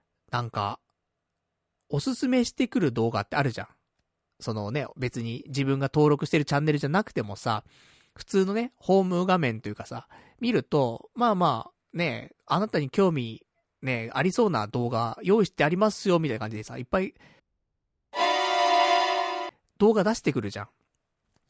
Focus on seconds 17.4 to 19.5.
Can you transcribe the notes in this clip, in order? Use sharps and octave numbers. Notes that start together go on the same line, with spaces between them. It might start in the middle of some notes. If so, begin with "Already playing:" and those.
D#4 F4 F#4 D5 F5 B5